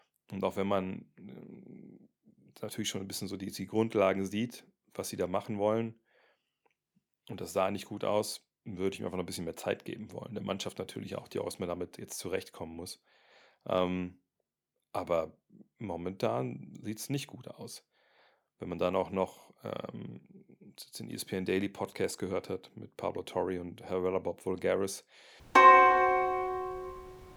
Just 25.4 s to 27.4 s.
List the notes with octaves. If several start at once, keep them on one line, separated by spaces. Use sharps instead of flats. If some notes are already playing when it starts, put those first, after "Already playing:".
F#4 C5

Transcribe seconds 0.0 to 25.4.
Und auch wenn man äh, natürlich schon ein bisschen so die, die Grundlagen sieht, was sie da machen wollen, und das sah nicht gut aus, würde ich mir einfach noch ein bisschen mehr Zeit geben wollen. Der Mannschaft natürlich auch, die erstmal damit jetzt zurechtkommen muss. Ähm, aber momentan sieht es nicht gut aus. Wenn man dann auch noch ähm, den ESPN Daily Podcast gehört hat mit Pablo Torre und Herr Bob Vulgaris,